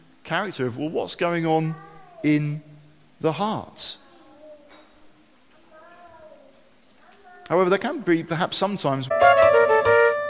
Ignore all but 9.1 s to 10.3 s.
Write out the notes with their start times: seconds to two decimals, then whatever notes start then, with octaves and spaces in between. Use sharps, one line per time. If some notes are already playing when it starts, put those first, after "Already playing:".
Already playing: D5 E5
9.21 C#5 F5
9.37 E5
9.42 D5
9.53 A#4
9.69 A4
9.85 A#4 D5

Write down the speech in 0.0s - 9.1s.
character of, well, what's going on in the heart? However, there can be perhaps sometimes